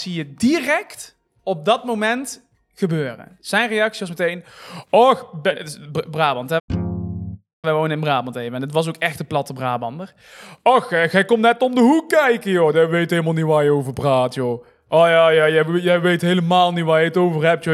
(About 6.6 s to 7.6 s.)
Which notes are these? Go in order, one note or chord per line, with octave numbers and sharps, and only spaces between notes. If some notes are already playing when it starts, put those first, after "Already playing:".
F2 G#2 F3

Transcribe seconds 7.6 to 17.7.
wij wonen in Brabant even. En het was ook echt een platte Brabander. Och, eh, jij komt net om de hoek kijken, joh. Dat weet helemaal niet waar je over praat, joh. Oh ja, ja, jij, jij weet helemaal niet waar je het over hebt, joh.